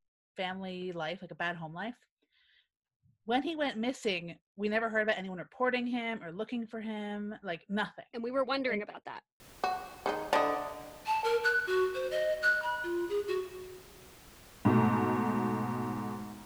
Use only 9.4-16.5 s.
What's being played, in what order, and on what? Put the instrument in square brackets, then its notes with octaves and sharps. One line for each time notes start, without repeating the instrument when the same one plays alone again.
[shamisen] F#4
D#3 G#3 D#4
[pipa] D3 D#5 [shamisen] D4 E4
[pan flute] A5
A#4
F#6
F#4
C5
D#5
F#6
B5
F4
G#4
F#4
[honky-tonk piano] G#2 B2 A3